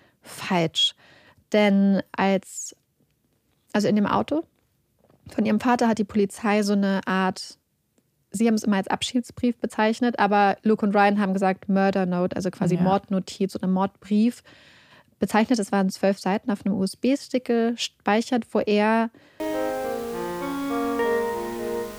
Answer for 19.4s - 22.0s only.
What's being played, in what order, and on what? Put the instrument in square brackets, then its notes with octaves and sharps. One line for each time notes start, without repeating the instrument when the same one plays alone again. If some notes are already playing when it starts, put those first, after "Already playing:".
Already playing: [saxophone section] D#4 [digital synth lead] G#4
[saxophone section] C4
A#3
F3
C#4
A#3
[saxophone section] G#3 [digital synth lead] A#4
[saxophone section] A#2
G#3